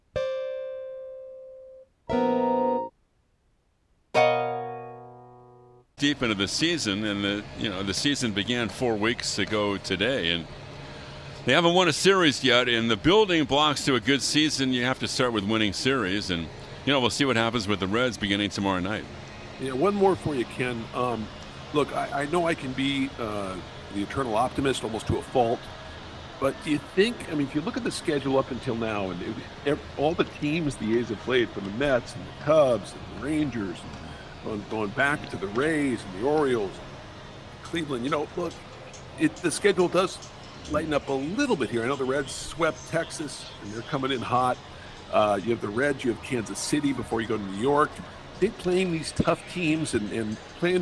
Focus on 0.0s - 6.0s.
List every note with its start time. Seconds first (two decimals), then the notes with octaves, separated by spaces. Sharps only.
0.16 C5 D5
2.10 A#1 B3 A#4 C5 E5 A#5
4.14 B2 A#4 C#5 D#5 F5 F#5